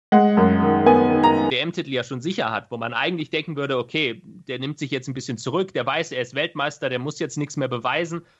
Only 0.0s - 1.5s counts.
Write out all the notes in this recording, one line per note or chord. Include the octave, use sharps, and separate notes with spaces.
G#3 F#5
F#2
D#3
B3 G#5
D#3
A#5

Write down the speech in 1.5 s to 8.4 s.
WM-Titel ja schon sicher hat, wo man eigentlich denken würde, okay, der nimmt sich jetzt ein bisschen zurück, der weiß, er ist Weltmeister, der muss jetzt nichts mehr beweisen